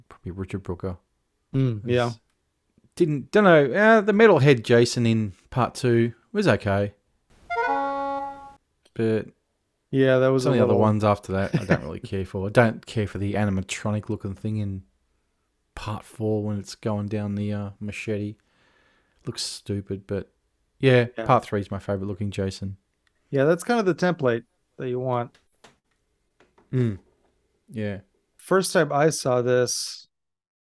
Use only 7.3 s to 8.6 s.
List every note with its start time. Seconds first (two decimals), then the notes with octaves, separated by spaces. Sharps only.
7.50 F5
7.56 A#4
7.62 B4
7.68 C#4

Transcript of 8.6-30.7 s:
but yeah, that was some of the other ones after that I don't really care for. I don't care for the animatronic looking thing in part four when it's going down the uh, machete. Looks stupid, but yeah, Yeah. part three is my favorite looking Jason. Yeah, that's kind of the template that you want. Mm. Yeah. First time I saw this,